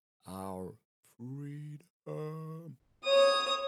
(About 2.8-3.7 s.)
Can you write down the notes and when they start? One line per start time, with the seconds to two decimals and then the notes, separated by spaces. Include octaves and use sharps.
3.04 C#5 D#6